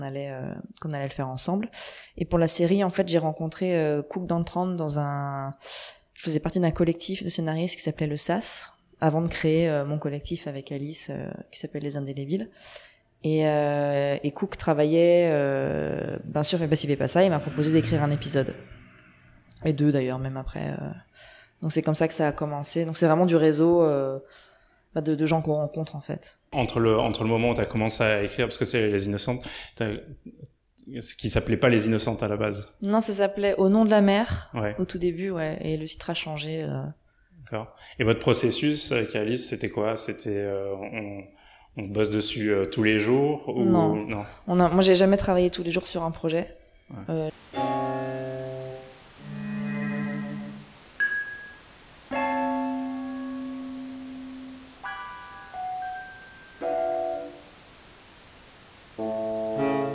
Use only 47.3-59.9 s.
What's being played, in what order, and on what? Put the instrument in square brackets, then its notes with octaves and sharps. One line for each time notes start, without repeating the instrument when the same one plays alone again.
[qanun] C3 C#4 D#5 F5
[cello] D3 G#3
[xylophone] G#6
[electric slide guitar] C4 C#5 F5 A5
[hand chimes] G5 B5 D6 F#6 G#6
F#5
G6
D4 F4 B4 D5 E5 F#5
[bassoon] A2
[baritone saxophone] C#3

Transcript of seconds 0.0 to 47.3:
allait euh, qu'on allait le faire ensemble. Et pour la série, en fait, j'ai rencontré euh, Cook Dantrand dans un je faisais partie d'un collectif de scénaristes qui s'appelait le SAS avant de créer euh, mon collectif avec Alice qui s'appelle les Indélébiles. Et, et Cook travaillait bien sûr fait pas ça, il m'a proposé d'écrire un épisode. Et deux d'ailleurs même après donc c'est comme ça que ça a commencé. Donc c'est vraiment du réseau bah, de, de gens qu'on rencontre en fait. Entre le entre le moment où tu as commencé à écrire parce que c'est les innocentes ce qui s'appelait pas les innocentes à la base. Non, ça s'appelait Au nom de la mer ouais. au tout début ouais et le titre a changé euh... D'accord. Et votre processus avec Alice, c'était quoi? C'était euh, on, on bosse dessus euh, tous les jours ou non, non. On a, moi j'ai jamais travaillé tous les jours sur un projet. Ouais. Euh,